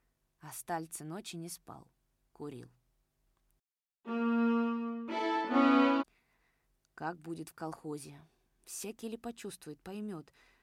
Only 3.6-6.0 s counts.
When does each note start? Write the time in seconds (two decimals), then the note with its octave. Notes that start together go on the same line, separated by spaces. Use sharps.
4.08 A#3
5.11 E4 A4
5.49 B3 C#4 E4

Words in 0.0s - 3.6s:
А Стальцы ночи не спал, курил.